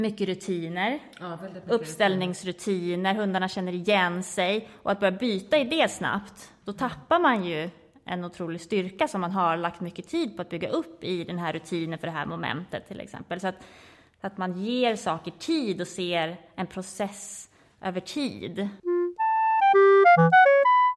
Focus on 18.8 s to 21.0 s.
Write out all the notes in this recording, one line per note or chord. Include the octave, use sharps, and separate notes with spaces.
F4
A5
G5
G4
F5
E3
F#5
C#5
B5